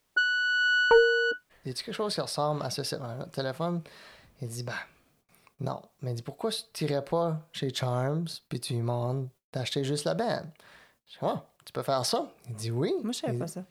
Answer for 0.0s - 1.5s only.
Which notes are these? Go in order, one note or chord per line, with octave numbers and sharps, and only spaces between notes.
F#6
A#4